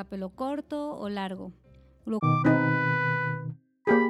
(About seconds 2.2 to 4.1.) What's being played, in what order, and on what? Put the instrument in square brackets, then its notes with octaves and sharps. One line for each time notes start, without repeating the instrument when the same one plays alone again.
[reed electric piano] B2 D#3 [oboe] D6
[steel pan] C4 D#4 [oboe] B4
[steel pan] A#3 G4 G#4 [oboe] B5